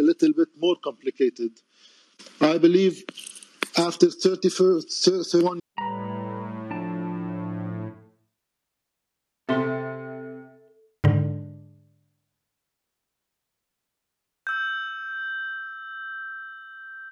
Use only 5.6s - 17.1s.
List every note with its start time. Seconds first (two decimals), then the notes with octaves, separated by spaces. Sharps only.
5.78 A2 G3 B4 A#5
6.71 F3 D4 A5
9.49 C3 A4 E5 C6
11.04 G#2 D3
14.47 E6 G6